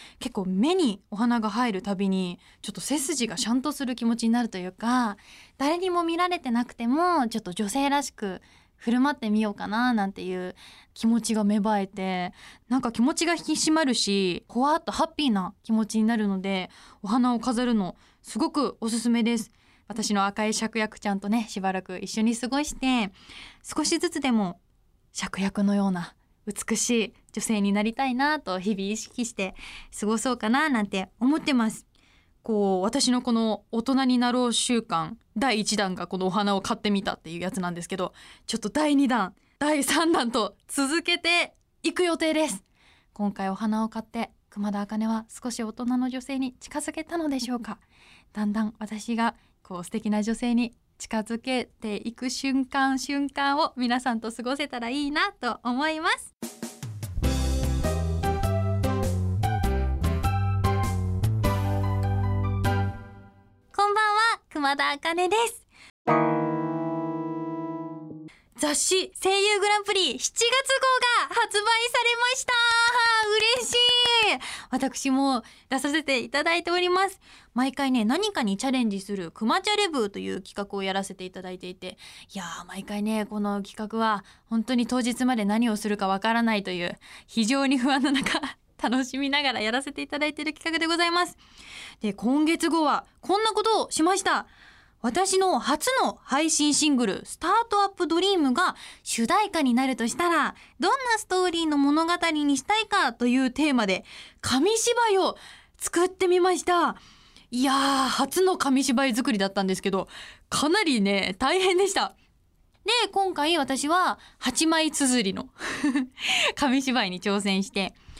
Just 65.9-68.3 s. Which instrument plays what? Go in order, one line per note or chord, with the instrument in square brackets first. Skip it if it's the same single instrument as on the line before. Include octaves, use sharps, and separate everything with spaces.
[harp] D#3 E3 C#6 [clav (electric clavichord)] A#3 D#5 [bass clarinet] E4